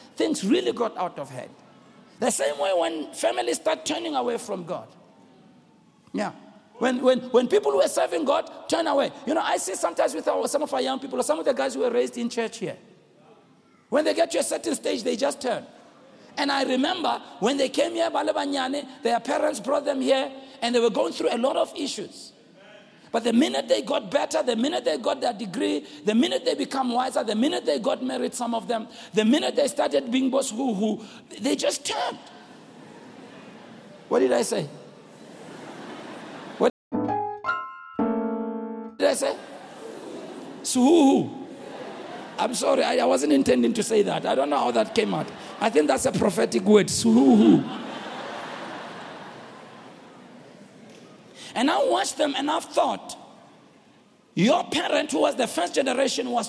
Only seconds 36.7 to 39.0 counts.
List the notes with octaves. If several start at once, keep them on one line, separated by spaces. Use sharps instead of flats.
A2 A3 B3 D4 D#4
G#4 G5 G#5
C6 E6 F6
A3 A#3 C#4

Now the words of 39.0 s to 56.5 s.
did I say? Suhu. I'm sorry, I, I wasn't intending to say that. I don't know how that came out. I think that's a prophetic word. Suhu. And I watched them and I've thought, your parent, who was the first generation, was